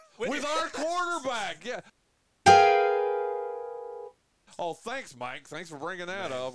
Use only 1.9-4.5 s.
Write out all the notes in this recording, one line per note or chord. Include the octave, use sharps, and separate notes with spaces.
G#4 A#4 B4 F5 G5 G#5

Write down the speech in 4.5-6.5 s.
Oh, thanks, Mike. Thanks for bringing that up.